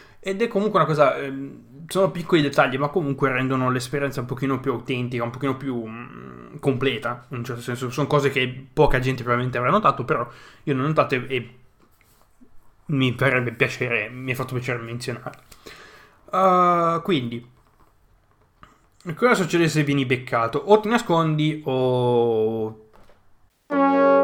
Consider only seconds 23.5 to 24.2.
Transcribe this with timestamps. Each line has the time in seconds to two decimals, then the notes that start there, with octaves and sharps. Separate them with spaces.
23.71 F#2 C#4
23.93 C#3